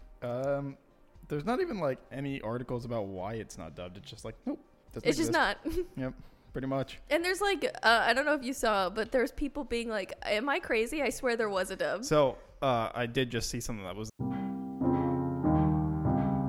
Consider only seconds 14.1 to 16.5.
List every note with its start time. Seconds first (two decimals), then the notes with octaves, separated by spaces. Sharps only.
14.19 C2 C3 G3 A#3
14.81 F2 C#3 F3 C4 F4
15.43 D#2 D#3 G3
16.05 C#2 C3 G3